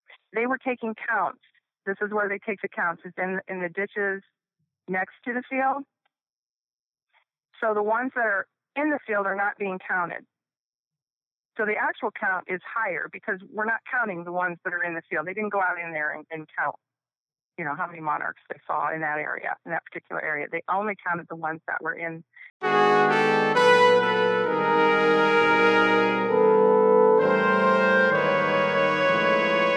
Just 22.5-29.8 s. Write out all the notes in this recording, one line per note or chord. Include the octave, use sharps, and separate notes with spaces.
D#3 G#3 B3 D4 F#4 G#4
G4 A4
A#2 F#3 B3 A4 B4
A4 B4
G#2 D#3 G3 C4 D#4 G#4 A#4
B2 G3 C4 D#4
E3 G3 B3 D4 A4 B4
A2 E3 G3 A#4 C5
G#2 D#3 G3 A#3 D#4 B4 C#5
A2 F3 G#3 C4 D#4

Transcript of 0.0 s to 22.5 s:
They were taking counts. This is where they take the counts. It's in in the ditches next to the field so the ones that are in the field are not being counted. So the actual count is higher because we're not counting the ones that are in the field. They didn't go out in there and, and count, you know, how many monarchs they saw in that area, in that particular area. They only counted the ones that were in,